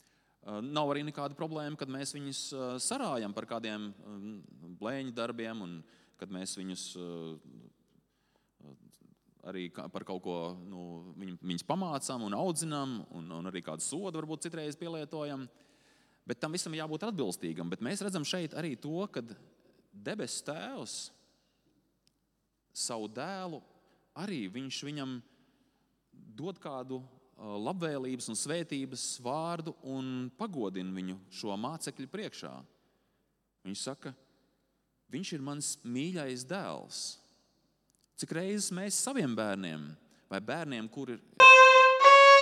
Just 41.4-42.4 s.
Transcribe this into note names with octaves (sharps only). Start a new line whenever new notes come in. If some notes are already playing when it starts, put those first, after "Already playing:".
Already playing: C5
C#5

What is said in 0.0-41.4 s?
Uh, nav arī nekāda problēma, kad mēs viņus uh, sarājam par kādiem um, blēņu darbiem un kad mēs viņus arī par kaut ko nu, viņu, viņus pamācām un audzinām, un, un arī kādu sodu varbūt citreiz pielietojam. Bet tam visam jābūt atbilstīgam. Bet mēs redzam šeit arī to, ka debesu Tēvs savu dēlu arī viņš viņam dod kādu labvēlības un svētības vārdu un pagodina viņu šo mācekļu priekšā. Viņš saka, Viņš ir mans mīļais dēls. Cik reizes mēs saviem bērniem, vai bērniem, kuri,